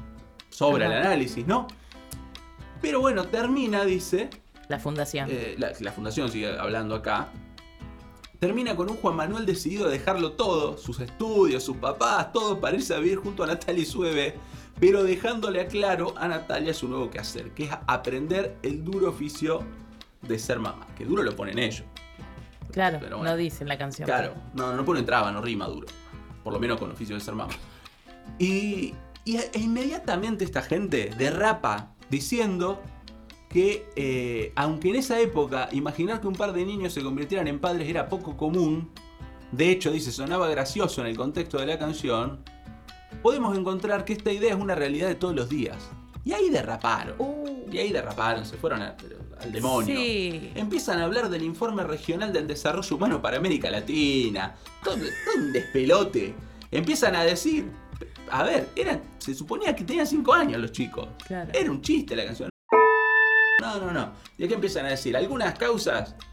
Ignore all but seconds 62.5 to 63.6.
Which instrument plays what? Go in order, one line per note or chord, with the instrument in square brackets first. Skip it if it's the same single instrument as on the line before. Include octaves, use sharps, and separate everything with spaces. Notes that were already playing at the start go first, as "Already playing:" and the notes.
[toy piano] A4 G5 B5 [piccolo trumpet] A5